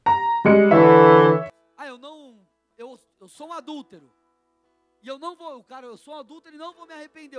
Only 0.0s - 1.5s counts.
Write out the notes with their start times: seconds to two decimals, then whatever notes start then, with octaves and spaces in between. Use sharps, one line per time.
0.06 A#5
0.45 G3 G#3 C#7
0.71 D3 E3 C#5 E5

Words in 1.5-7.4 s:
ah eu não, eu, eu sou um adúltero e eu não vou, o cara eu sou um adúltero e não vou me arrepender.